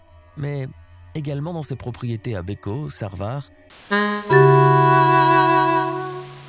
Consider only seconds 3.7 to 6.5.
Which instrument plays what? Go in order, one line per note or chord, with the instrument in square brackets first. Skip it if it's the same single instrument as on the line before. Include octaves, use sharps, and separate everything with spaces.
[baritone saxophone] G#3
[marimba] C#3 G4 A6 [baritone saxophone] E4 [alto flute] F#4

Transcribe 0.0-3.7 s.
mais également dans ses propriétés à Beko, Sarvar,